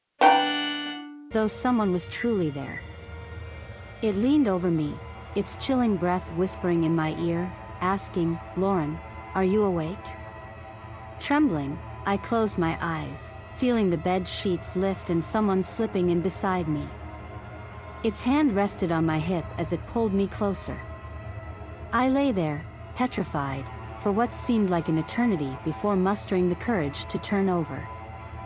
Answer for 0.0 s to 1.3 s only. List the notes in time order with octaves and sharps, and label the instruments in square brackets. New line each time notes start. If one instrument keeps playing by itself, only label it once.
[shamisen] E3 G5 A#5 [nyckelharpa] D4 F#5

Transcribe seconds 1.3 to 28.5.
though someone was truly there. It leaned over me, its chilling breath whispering in my ear, asking, Lauren, are you awake? Trembling, I closed my eyes, feeling the bed sheets lift and someone slipping in beside me. Its hand rested on my hip as it pulled me closer. I lay there, petrified, for what seemed like an eternity before mustering the courage to turn over.